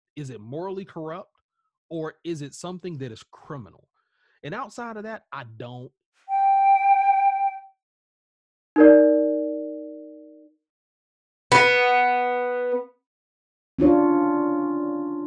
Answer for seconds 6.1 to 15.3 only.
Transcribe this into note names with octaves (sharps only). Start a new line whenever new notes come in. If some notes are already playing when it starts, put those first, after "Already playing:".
G5
D#4 A#4 D5
B3
C#4 D4 F4 C#5